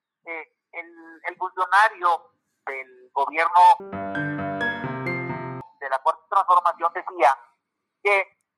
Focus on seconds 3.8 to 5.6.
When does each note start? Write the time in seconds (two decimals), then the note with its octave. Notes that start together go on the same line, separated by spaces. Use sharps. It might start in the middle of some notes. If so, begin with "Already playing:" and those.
Already playing: G3
3.93 G2
4.15 D3 G6
4.38 G2
4.61 A#3 G#6
4.84 C3
5.06 F3 C7
5.29 C3